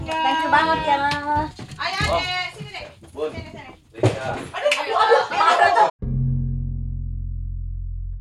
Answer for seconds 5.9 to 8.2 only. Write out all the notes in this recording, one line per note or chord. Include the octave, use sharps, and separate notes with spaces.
F1 A#3